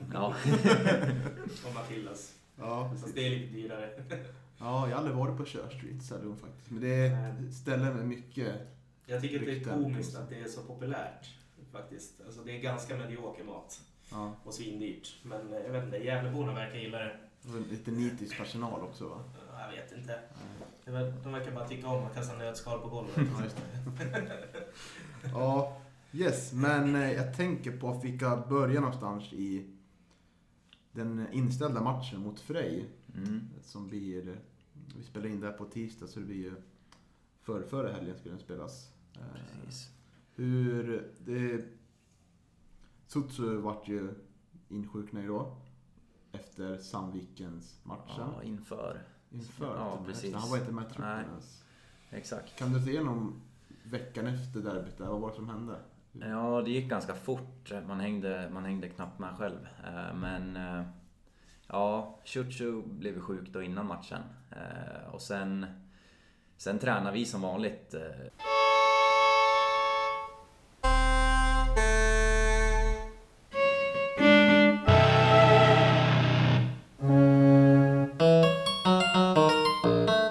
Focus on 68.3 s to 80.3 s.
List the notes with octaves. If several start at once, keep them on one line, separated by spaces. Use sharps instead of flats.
A4 C#5
D#1 C4
A3
C#5
G#3 D4
B1 F#2 D#3 A4 E5 G5
C#3 C#4
E3
C#5
C#6
F#3
F5
F#3
D#3
A#4
C6
A#1
A3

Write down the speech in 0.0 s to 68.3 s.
Ja, och Matildas. Ja, Fast det är lite dyrare. Ja, jag har aldrig varit på Kör Street Saloon faktiskt. Men det är Nej. ställen med mycket... Jag tycker att det är komiskt att det är så populärt. Faktiskt. Alltså det är ganska medioker mat. Ja, Och svindyrt. Men eh, jag vet inte, Gävleborna verkar gilla det. lite nitisk personal också va? Jag vet inte. Vet, De verkar bara tycka om att kasta nötskal på golvet. Ja, just det. Ja, yes. Men eh, jag tänker på att vi ska börja någonstans i den inställda matchen mot Frej. mm. Som blir... Vi spelar in det här på tisdag så det blir ju... För, förra helgen skulle den spelas. Eh, precis. Hur... Det... Sutsu vart ju insjuknad då. Efter Sandvikens matchen. Ja, inför. Inför. ja, typ. precis. Han var inte med i truppen Nej. ens. Exakt. Kan du se igenom veckan efter derbyt där? Vad var det som hände? Ja, det gick ganska fort. Man hängde, man hängde knappt med själv. Eh, Men eh, ja, Chuchu blev sjuk då innan matchen. Eh, Och sen, sen tränade vi som vanligt eh,